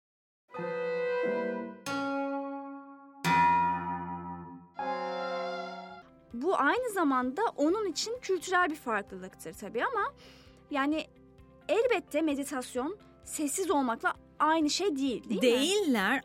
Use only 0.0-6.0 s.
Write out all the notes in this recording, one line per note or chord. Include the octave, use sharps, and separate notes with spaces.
F3 F#3 B4 C5 A5 D#6
G3 A#3 E4
C#4
F2
F#3 C4 F5 G#5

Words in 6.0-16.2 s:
Bu aynı zamanda onun için kültürel bir farklılıktır tabii ama yani elbette meditasyon sessiz olmakla aynı şey değil değil Değiller mi?